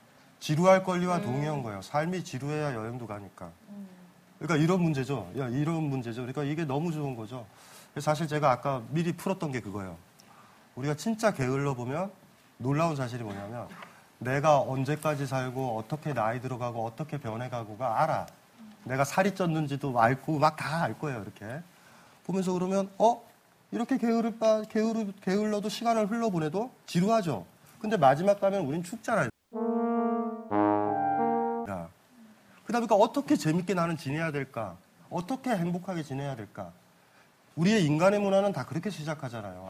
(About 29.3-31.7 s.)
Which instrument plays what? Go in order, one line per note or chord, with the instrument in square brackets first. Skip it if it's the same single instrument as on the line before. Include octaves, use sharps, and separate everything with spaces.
[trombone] A3 [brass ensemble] A#3
[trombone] A3
[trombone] G#2 [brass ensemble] D#4
[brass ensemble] D3 F5 G5
[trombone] A#3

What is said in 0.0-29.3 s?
지루할 권리와 동의한 거예요. 삶이 지루해야 여행도 가니까. 그러니까 이런 문제죠. 야, 이런 문제죠. 그러니까 이게 너무 좋은 거죠. 사실 제가 아까 미리 풀었던 게 그거예요. 우리가 진짜 게을러 보면 놀라운 사실이 뭐냐면 내가 언제까지 살고 어떻게 나이 들어가고 어떻게 변해가고가 알아. 내가 살이 쪘는지도 알고 막 다 알 거예요. 이렇게 보면서 그러면 어 이렇게 게으를 빠 게으르 게을러도 시간을 흘러보내도 지루하죠. 근데 마지막 가면 우린 죽잖아요.